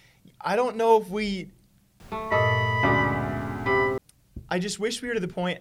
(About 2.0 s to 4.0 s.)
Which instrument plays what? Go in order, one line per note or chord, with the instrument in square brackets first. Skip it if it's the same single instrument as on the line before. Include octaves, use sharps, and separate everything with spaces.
[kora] A3
[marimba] G2 A#2 [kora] A4 [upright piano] D#5 [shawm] B5
[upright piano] D2 D4 D6 [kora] B2 G#3 [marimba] C#4
[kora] C3 [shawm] B5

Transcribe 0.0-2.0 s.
I don't know if we.